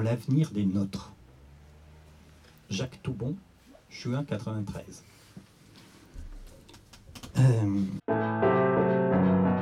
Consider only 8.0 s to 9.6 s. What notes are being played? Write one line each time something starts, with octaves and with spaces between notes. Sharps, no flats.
A2 E3 A3
C3 F#3 A3 C4 G4
C3 F#3 A3 C4
G1 F#2 F#3
B2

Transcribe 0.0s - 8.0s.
l'avenir des nôtres. Jacques Toubon, juin 93. Euh,